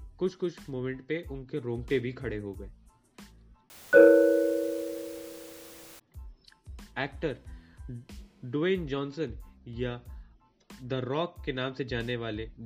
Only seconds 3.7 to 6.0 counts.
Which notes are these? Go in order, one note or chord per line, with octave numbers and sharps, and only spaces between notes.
E4 A#4 B4 C#5 F#6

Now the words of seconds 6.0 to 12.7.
एक्टर डोइन जॉनसन या द रॉक के नाम से जाने वाले,